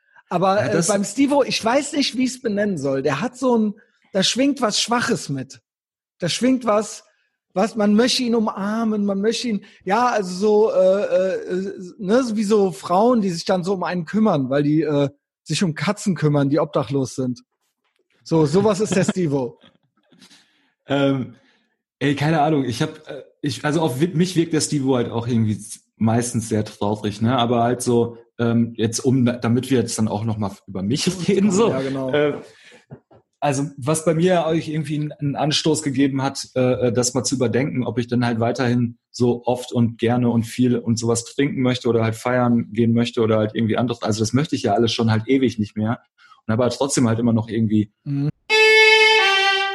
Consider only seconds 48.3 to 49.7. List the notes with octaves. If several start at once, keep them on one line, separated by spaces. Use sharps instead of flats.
A4
G4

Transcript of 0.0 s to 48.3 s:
Aber ja, äh, beim Stevo, ich weiß nicht, wie ich es benennen soll. Der hat so ein, da schwingt was Schwaches mit. Da schwingt was, was, man möchte ihn umarmen, man möchte ihn, ja, also so, äh, äh, ne, wie so Frauen, die sich dann so um einen kümmern, weil die äh, sich um Katzen kümmern, die obdachlos sind. So, sowas ist der Stevo. ähm, ey, keine Ahnung, ich habe, äh, ich, also auf mich wirkt der Stevo halt auch irgendwie meistens sehr traurig, ne, aber halt so, ähm, jetzt um, damit wir jetzt dann auch noch mal über mich reden, so. Ja, genau. Äh, also was bei mir euch irgendwie einen Anstoß gegeben hat, äh, äh, das mal zu überdenken, ob ich dann halt weiterhin so oft und gerne und viel und sowas trinken möchte oder halt feiern gehen möchte oder halt irgendwie anderes. Also das möchte ich ja alles schon halt ewig nicht mehr. Und habe halt trotzdem halt immer noch irgendwie mhm.